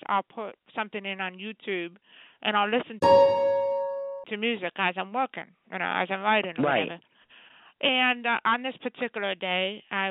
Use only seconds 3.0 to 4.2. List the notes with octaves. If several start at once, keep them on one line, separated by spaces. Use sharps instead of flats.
C#5 A#5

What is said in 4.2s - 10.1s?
to music as I'm working, you know, as I'm writing or Right. whatever. And uh, on this particular day, I